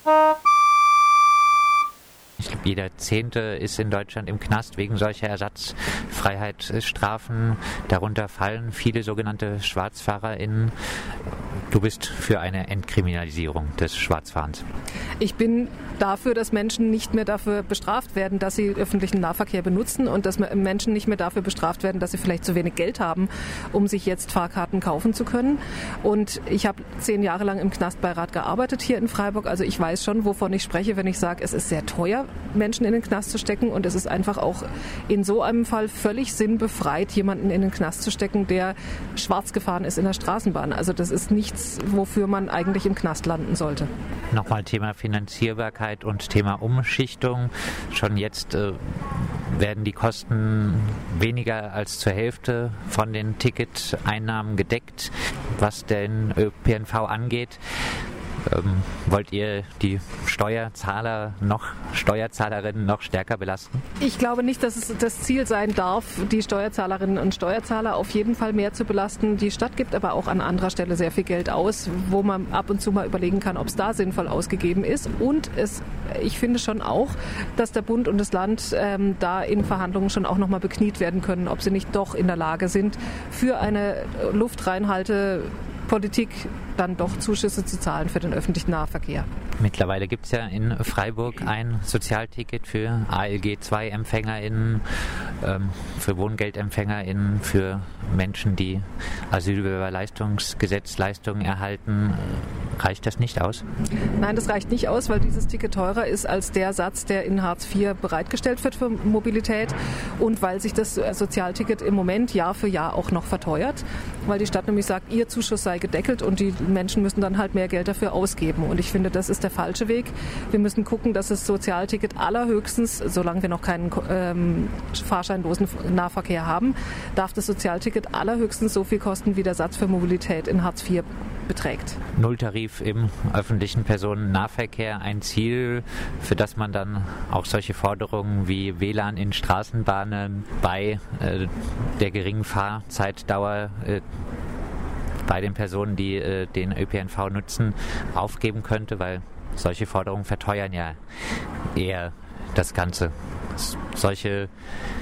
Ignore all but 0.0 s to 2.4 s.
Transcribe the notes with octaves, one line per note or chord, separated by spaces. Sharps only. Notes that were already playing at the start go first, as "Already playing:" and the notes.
D#4
D6